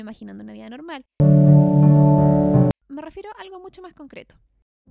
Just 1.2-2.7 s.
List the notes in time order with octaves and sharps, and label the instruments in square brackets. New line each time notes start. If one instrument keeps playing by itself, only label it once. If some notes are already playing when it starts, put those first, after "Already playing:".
Already playing: [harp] D3 F#3 A3 D4
D3
F#3 A3 D4
D2
C3 F#3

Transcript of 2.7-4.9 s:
Me refiero a algo mucho más concreto.